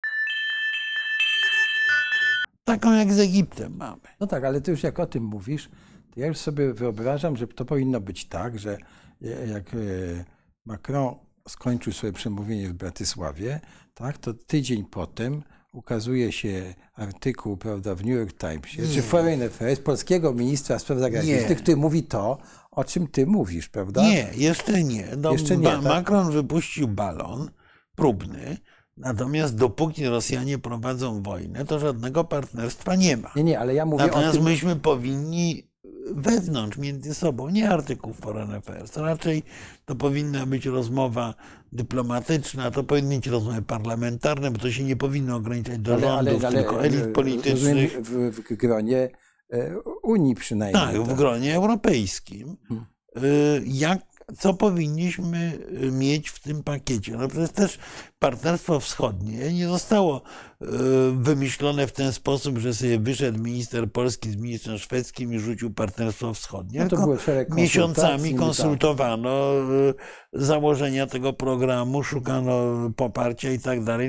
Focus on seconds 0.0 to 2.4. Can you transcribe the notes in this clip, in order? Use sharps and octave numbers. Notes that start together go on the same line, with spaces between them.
A6
E7 G7
A6
E7 G7
A6
E7 G7
A6
E7 G7
F#6
A6 E7 G7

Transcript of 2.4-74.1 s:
Taką jak z Egiptem mamy. No tak, ale ty już jak o tym mówisz, ja już sobie wyobrażam, że to powinno być tak, że jak e, Macron skończył swoje przemówienie w Bratysławie, tak, to tydzień potem ukazuje się artykuł prawda, w New York Timesie, czy Foreign Affairs, polskiego ministra spraw zagranicznych, który mówi to, o czym ty mówisz, prawda? Nie, jeszcze nie. No, jeszcze nie tak? Macron wypuścił balon próbny, natomiast dopóki Rosjanie prowadzą wojnę, to żadnego partnerstwa nie ma. Nie, nie, ale ja mówię Natomiast o tym... myśmy powinni wewnątrz, między sobą, nie artykuł Foreign Affairs. Raczej to powinna być rozmowa dyplomatyczna, to powinny być rozmowy parlamentarne, bo to się nie powinno ograniczać do ale, rządów, ale, ale, tylko elit politycznych. W, w gronie e, Unii przynajmniej. Tak, tak, w gronie europejskim. Hmm. E, jak co powinniśmy mieć w tym pakiecie. No przecież też partnerstwo wschodnie nie zostało e, wymyślone w ten sposób, że sobie wyszedł minister polski z ministrem szwedzkim i rzucił partnerstwo wschodnie. No miesiącami tak. konsultowano tak. założenia tego programu, szukano poparcia i tak dalej.